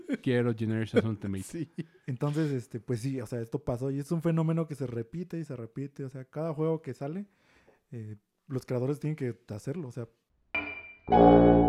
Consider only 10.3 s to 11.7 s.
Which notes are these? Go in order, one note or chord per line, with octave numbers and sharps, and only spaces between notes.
D7
A#1 G#4 F#5 G#5